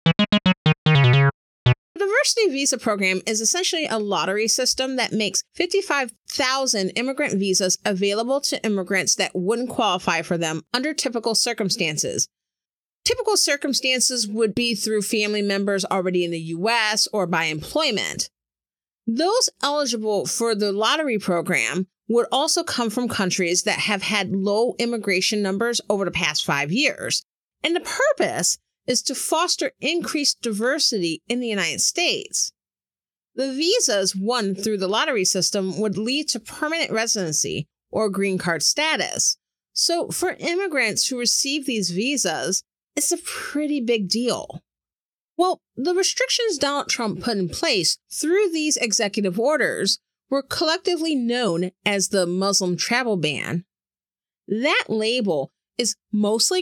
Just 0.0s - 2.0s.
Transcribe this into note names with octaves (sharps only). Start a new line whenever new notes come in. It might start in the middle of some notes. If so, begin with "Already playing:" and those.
E3
G#3
G#3
F#3
D#3
D#3
C#3
B2
C#3
B2